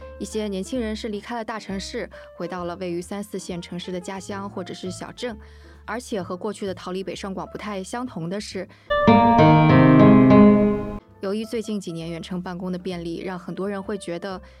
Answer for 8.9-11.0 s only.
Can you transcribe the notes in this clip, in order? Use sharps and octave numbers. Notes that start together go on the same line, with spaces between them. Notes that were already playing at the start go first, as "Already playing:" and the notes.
Already playing: D5
A#3
D#3
C3
G#3
G#3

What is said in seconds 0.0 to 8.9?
一些年轻人是离开了大城市，回到了位于三四线城市的家乡或者是小镇。而且和过去的逃离北上广不太相同的是。